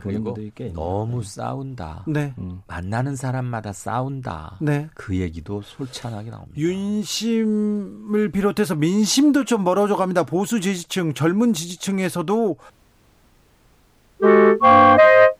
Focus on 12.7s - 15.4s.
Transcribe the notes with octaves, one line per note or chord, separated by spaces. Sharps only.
G#3 F#4 G4 A4
G2 A#3 C5 G5 C#6
C5 D#5